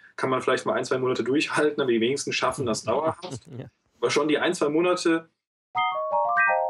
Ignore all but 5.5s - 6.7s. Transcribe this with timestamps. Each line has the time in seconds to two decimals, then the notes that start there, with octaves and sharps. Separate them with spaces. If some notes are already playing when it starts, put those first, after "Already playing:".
5.75 F#5 A#5 D#6 C7 G7
5.92 D#5 C#6
6.11 D5 G#5 A#5 C#6
6.25 F5 C6 D6
6.36 D6 G6 A#6 B6 D#7
6.47 C5 D#5 F5 G5 A5 A#5